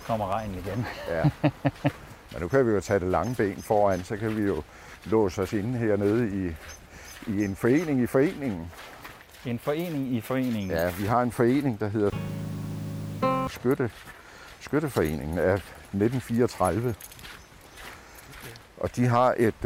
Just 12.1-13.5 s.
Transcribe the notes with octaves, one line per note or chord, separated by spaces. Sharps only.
G#2 D#3 F#3 C#4
C#3 F#3 C4